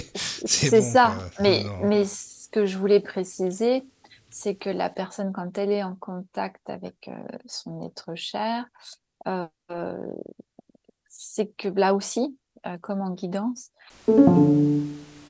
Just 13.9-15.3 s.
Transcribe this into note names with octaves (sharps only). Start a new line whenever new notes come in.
A3
C#4
F3
D3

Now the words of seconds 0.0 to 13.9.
c'est ça. Mais, mais ce que je voulais préciser, c'est que la personne, quand elle est en contact avec son être cher, c'est que là aussi, comme en guidance,